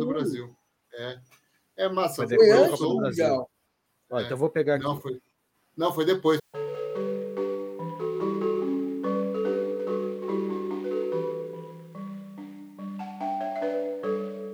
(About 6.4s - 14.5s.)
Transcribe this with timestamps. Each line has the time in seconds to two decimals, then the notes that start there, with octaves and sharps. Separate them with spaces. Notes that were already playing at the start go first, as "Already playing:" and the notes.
6.54 D3 A4 C#5
6.67 B4
6.74 A4 C#5
6.95 G3 G4 B4
7.37 D4 G4 B4
7.79 E3
8.00 F#4 A4
8.20 G3 E4 G4
8.41 F#4 A4
8.62 C#4
9.03 G3 B4 D5
9.34 A4
9.45 D4 G4 B4
9.79 B4
9.87 G3 F#4 A4
10.22 F#4
10.28 G3 E4 G4
10.50 D4 F#4
10.71 D4 F#4
10.84 B4
10.91 F#4 A4
11.12 E3 G4 B4
11.53 E3
11.95 G3
12.38 D4
12.78 G3
12.99 F#5 A5
13.21 D4 E5 G5
13.41 C#5 E5
13.56 E5
13.61 D4 B4 D5
14.03 G3 A4 C#5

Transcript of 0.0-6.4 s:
do Brasil. É. É massa. Foi, foi antes do Mundial. Ó, então vou pegar aqui. Não, foi, não, foi depois.